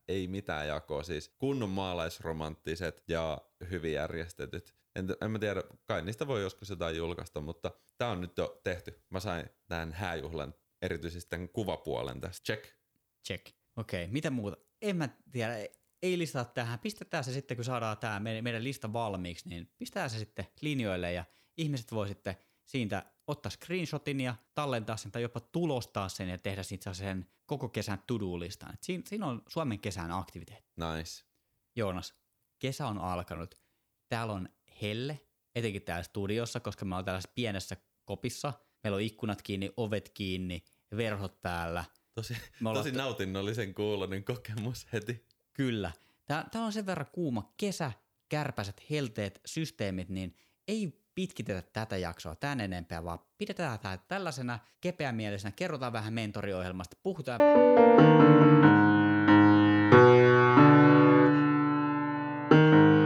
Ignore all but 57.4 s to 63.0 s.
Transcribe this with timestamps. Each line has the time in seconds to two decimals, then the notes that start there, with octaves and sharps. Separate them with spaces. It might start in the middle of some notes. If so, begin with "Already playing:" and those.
Already playing: D4
57.55 B3
57.77 A#3
57.98 D#3
58.20 D3
58.41 D3
58.63 G#2
59.28 G#2
59.92 B2
60.57 D3
62.51 D#3
62.72 G#2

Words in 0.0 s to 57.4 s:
Ei mitään jakoa, siis kunnon maalaisromanttiset ja hyvin järjestetyt. En, en mä tiedä, kai niistä voi joskus jotain julkaista, mutta tää on nyt jo tehty. Mä sain tämän hääjuhlan erityisesti tämän kuvapuolen tästä. Check. Check. Okei, okay, mitä muuta? En mä tiedä, ei listata tähän. Pistetään se sitten, kun saadaan tämä meidän, meidän lista valmiiksi, niin pistetään se sitten linjoille ja ihmiset voi sitten siitä ottaa screenshotin ja tallentaa sen tai jopa tulostaa sen ja tehdä siitä sen koko kesän to-do-listan. Et Siinä, siinä on Suomen kesän aktiviteetti. Nice. Joonas, kesä on alkanut. Täällä on helle, etenkin täällä studiossa, koska me ollaan tällaisessa pienessä kopissa. Meillä on ikkunat kiinni, ovet kiinni, verhot päällä. Tosi, tosi t- nautinnollisen kuulonen kokemus heti. Kyllä. Tää, tää on sen verran kuuma kesä, kärpäiset, helteet, systeemit, niin ei pitkitetä tätä jaksoa tän enempää, vaan pidetään tämä tällaisena kepeämielisenä, kerrotaan vähän mentoriohjelmasta, puhutaan